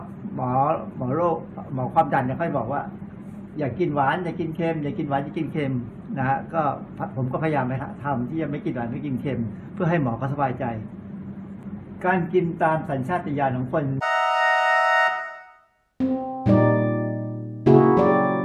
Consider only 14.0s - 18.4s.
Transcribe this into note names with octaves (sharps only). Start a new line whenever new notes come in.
D#5 E5 F#5 A#5
C4
A#2 G3 D#4 D5
C#3 A#3 E4 F#4 G#4
F#3 G4 D5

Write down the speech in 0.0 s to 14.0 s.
หมอหมอโรคหมอความดันเนี่ยค่อยบอกว่าอย่ากินหวานอย่ากินเค็มอย่ากินหวานอย่ากินเค็มนะฮะก็ผมก็พยายามไปทำที่จะไม่กินหวานไม่กินเค็มเพื่อให้หมอเขาสบายใจการกินตามสัญชาตญาณของคน